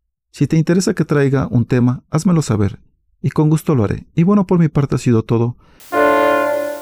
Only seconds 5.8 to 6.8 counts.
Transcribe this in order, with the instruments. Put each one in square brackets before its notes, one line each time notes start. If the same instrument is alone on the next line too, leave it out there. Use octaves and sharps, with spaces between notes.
[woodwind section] A2 D4 [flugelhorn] F4 [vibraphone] D5